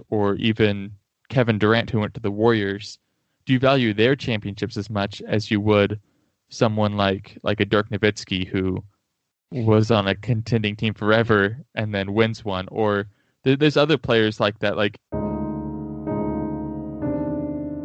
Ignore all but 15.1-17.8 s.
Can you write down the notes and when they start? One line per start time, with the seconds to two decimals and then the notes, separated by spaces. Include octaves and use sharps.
15.12 D2 C#3 F3 G#3 D#4
16.07 D2 C#3 F3 G#3 D#4
17.01 E2 C3 D#3 D4